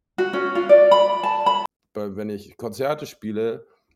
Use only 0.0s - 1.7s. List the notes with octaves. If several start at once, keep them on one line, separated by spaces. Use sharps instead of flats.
F#4
C#4
F4
D5
B5
A5
B5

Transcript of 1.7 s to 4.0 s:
bei, wenn ich Konzerte spiele,